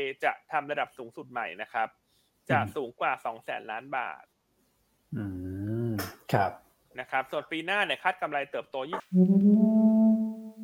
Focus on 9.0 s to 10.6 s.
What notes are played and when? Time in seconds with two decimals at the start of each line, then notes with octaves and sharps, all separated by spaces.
9.13 F#3
9.27 G3
9.42 G#3
9.55 A3